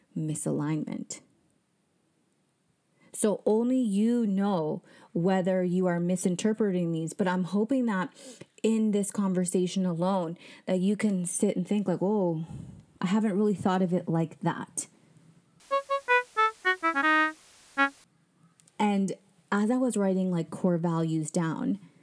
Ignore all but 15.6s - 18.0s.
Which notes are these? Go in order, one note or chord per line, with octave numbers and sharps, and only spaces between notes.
C#5
C#5
B4
A4
F#4
E4
C#4
D#4
C#4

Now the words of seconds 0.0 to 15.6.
misalignment. So only you know whether you are misinterpreting these, but I'm hoping that in this conversation alone that you can sit and think like, "Oh, I haven't really thought of it like that."